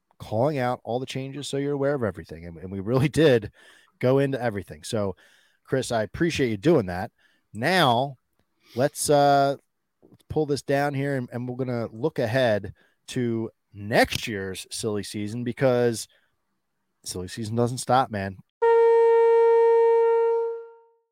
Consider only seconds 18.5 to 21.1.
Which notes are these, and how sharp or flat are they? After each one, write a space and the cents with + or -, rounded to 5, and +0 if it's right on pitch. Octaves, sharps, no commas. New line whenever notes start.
A#4 -20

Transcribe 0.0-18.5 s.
calling out all the changes so you're aware of everything. And, and we really did go into everything. So, Chris, I appreciate you doing that. Now, let's uh let's pull this down here and, and we're gonna look ahead to next year's silly season because silly season doesn't stop, man.